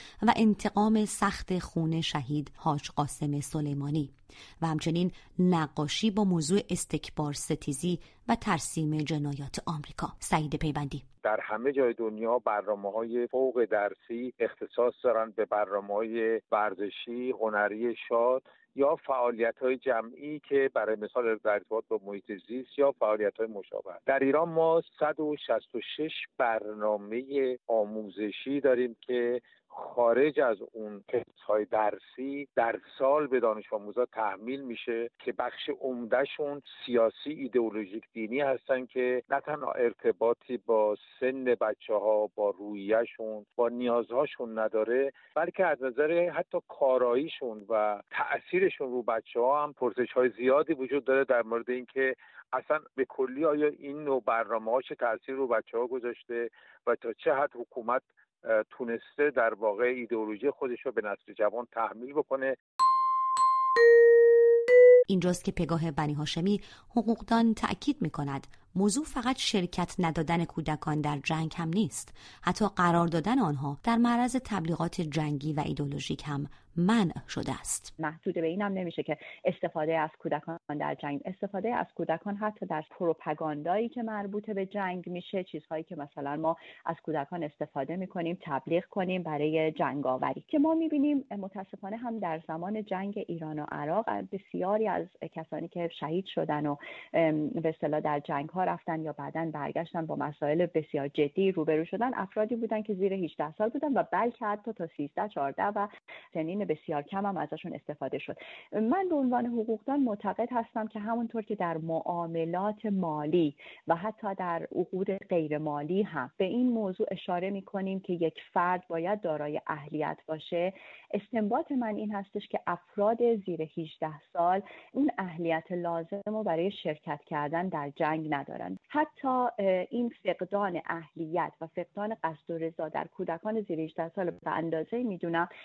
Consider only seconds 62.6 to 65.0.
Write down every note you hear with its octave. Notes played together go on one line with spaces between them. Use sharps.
C6
C6
A#4
B4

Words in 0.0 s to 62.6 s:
و انتقام سخت خون شهید حاج قاسم سلیمانی و همچنین نقاشی با موضوع استکبار ستیزی و ترسیم جنایات آمریکا. سعید پیوندی. در همه جای دنیا برنامه های فوق درسی اختصاص دارند به برنامه های ورزشی هنری شاد یا فعالیت های جمعی که برای مثال در ارتباط با محیط زیست یا فعالیت های مشابه. در ایران ما 166 برنامه آموزشی داریم که خارج از اون های درسی در سال به دانش آموزا تحمیل میشه که بخش عمدهشون سیاسی ایدئولوژیک دینی هستن که نه تنها ارتباطی با سن بچه ها با رویهشون با نیازهاشون نداره بلکه از نظر حتی کاراییشون و تاثیرشون رو بچه ها هم پرسش های زیادی وجود داره در مورد اینکه اصلا به کلی آیا این نوع برنامه ها چه تاثیر رو بچه ها گذاشته و تا چه حد حکومت تونسته در واقع ایدئولوژی خودش رو به نسل جوان تحمیل بکنه.